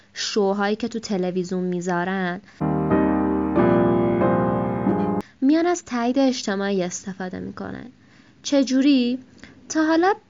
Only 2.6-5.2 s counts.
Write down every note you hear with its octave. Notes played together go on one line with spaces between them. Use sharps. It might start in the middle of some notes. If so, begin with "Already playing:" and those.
Already playing: D#2 D#3 G3 C4 F5
D#2 D#3 G3 C4 D#5
C2 A#2 F3 D5
C2 A#2 F3 C5
G2 F3 G#3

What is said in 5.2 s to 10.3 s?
میان از تایید اجتماعی استفاده می‌کنن. چجوری؟ تا حالا